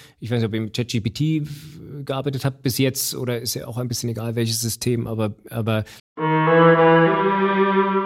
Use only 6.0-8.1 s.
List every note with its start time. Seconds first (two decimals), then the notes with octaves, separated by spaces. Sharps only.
6.18 D#3
6.47 E3
6.77 E3
7.06 G3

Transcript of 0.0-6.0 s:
ich weiß nicht, ob ihr mit ChatGPT gearbeitet habt bis jetzt oder ist ja auch ein bisschen egal, welches System, aber, aber